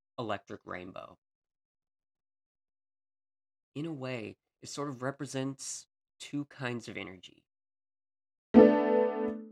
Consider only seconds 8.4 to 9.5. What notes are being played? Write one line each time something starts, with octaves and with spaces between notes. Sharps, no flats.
A3 B3 D4 A4